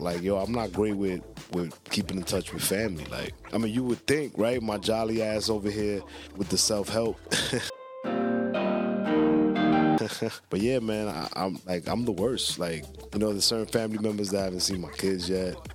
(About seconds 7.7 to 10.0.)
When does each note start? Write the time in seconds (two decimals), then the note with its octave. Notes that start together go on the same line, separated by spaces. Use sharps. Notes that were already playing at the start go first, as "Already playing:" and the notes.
Already playing: C5
8.04 A#2 G3 C4 F4
8.54 A#2 G3 C4 F4 D#5
9.04 F2 D#3 G3 A#3 D#4
9.55 F2 D#3 G3 A#3 D#4 F5
9.72 G5